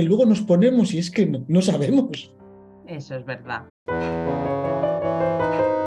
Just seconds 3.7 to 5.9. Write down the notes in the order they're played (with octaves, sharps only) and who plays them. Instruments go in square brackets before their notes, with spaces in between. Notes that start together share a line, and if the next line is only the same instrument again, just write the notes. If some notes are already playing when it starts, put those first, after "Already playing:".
[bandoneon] E2 [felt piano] B4
[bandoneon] C#3 [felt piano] B4
[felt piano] C#5
[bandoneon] E3 [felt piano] C#5
[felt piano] D5
[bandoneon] E3 [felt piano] C#5
[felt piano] C5
[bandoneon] D#4 [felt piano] B4
[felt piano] C5